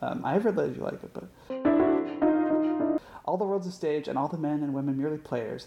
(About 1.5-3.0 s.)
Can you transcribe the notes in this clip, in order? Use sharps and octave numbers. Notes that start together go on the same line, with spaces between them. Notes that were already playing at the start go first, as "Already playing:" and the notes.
Already playing: C4
D4 E4
E4 F#4
D#4 F4
D#4 F4
D4 E4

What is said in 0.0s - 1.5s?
Um, I have read As You Like It, but